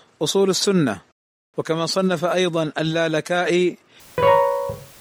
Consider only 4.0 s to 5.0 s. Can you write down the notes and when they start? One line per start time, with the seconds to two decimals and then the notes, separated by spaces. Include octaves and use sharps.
4.18 B4
4.23 C#5
4.27 A#5